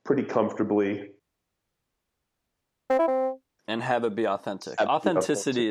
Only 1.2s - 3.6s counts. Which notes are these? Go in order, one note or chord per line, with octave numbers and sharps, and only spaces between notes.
C4
E4
C4